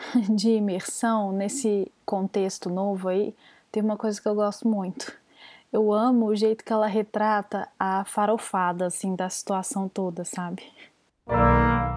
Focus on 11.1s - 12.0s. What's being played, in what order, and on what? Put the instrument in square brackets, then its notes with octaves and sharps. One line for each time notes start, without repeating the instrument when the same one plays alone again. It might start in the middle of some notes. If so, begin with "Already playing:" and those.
[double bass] B1 D#3 [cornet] A#3 [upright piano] D5 B5 E6